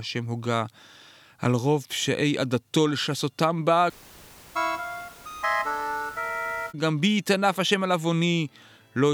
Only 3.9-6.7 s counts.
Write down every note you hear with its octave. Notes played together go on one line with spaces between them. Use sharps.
E4 F5 C#6 E6
F5
D#6
D#5 E5 G#5 C6
D4 A4
A#4 E5